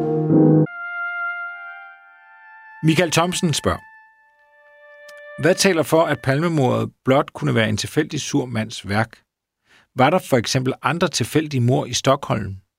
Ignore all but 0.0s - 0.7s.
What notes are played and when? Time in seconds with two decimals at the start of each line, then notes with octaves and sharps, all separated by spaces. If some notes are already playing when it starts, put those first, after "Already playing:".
Already playing: D#3 A#3 F4
0.30 D#3 G#3 B3 D#4 F#4